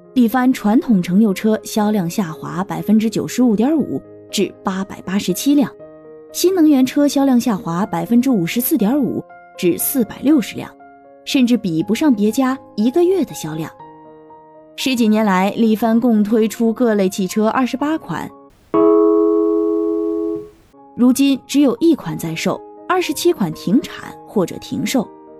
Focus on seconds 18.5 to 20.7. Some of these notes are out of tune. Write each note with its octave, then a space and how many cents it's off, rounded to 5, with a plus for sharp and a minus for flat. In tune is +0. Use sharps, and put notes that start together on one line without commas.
E4 +0 G#4 +15 C#6 +0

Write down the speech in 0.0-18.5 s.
力帆传统乘用车销量下滑百分之九十五点五，至八百八十七辆；新能源车销量下滑百分之五十四点五，至四百六十辆，甚至比不上别家一个月的销量。十几年来，力帆共推出各类汽车二十八款，